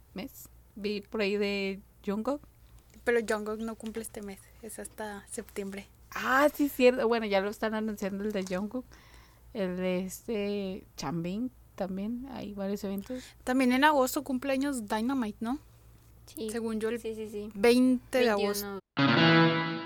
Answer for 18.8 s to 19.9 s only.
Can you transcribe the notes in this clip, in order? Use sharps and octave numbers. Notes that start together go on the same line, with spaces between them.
C#3
A#2
E3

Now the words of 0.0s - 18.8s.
mes. Vi por ahí de Jungkook. Pero Jungkook no cumple este mes, es hasta septiembre. Ah, sí, cierto. Bueno, ya lo están anunciando el de Jungkook. El de este Chambin también. Hay varios eventos. También en agosto cumpleaños Dynamite, ¿no? Sí. Según yo, el Sí, sí, sí. 20 de 21, agosto.